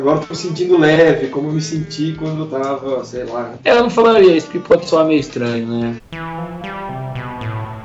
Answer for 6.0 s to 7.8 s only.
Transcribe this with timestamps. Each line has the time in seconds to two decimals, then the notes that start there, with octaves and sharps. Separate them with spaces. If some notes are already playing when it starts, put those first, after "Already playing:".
6.12 E3
6.38 F3
6.64 G3
6.89 C3
7.15 B2
7.41 A2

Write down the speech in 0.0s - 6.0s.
agora eu tô me sentindo leve, como eu me senti quando eu tava, sei lá. É, eu não falaria isso, porque pode soar meio estranho, né?